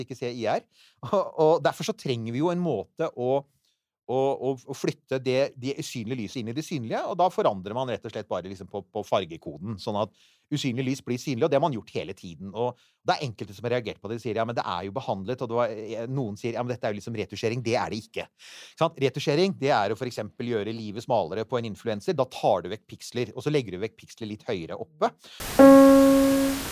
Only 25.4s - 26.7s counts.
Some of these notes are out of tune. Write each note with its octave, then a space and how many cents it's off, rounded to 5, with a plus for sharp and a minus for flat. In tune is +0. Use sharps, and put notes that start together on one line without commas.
C#4 -30